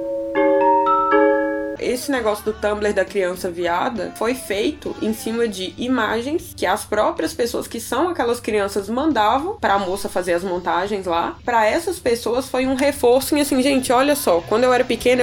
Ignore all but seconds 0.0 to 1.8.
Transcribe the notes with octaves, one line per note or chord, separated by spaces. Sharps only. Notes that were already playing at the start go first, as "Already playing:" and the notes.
Already playing: E4 C#5
D#4 G4 C#5
A#5
E6
D#4 G#4 C#5 G#6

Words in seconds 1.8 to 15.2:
Esse negócio do Tumblr da criança viada foi feito em cima de imagens que as próprias pessoas que são aquelas crianças mandavam pra moça fazer as montagens lá. Pra essas pessoas foi um reforço em assim, gente, olha só, quando eu era pequena